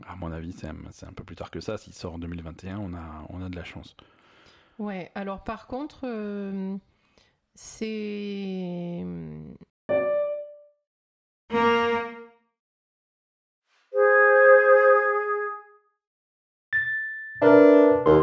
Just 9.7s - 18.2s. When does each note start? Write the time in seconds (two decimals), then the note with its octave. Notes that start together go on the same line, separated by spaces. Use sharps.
9.89 D5
11.51 A#3
13.93 G#4 C5
16.73 A6
17.42 D4 A#4 B4 E5
18.06 D#2 C6